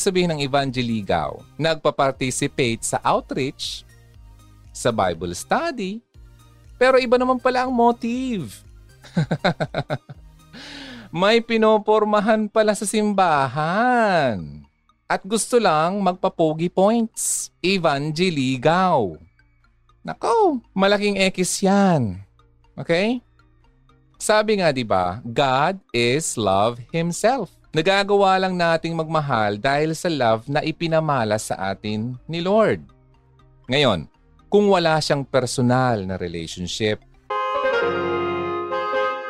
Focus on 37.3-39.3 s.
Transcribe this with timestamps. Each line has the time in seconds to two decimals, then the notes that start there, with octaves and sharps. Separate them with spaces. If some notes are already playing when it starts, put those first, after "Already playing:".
Already playing: G#4 C5
37.54 C#5
37.64 C5
37.72 A#4
37.81 F#2 C#3 F3 F4 G#4
38.71 G#4 C5
38.94 G#4 C5